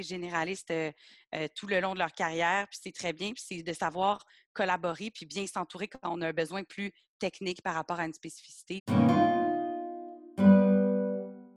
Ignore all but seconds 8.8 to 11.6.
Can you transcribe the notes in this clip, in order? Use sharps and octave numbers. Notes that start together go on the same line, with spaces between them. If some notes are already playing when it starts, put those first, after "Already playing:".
B2 D#3 A#3 C4 C#4
D#4 F4
G3 B3 B4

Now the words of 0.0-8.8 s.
généralistes euh, euh, tout le long de leur carrière, puis c'est très bien, puis c'est de savoir collaborer, puis bien s'entourer quand on a un besoin plus technique par rapport à une spécificité,